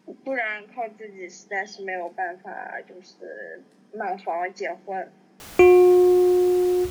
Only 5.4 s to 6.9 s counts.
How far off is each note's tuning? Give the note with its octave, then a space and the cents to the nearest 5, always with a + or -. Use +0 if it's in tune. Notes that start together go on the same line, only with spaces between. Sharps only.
F#4 -45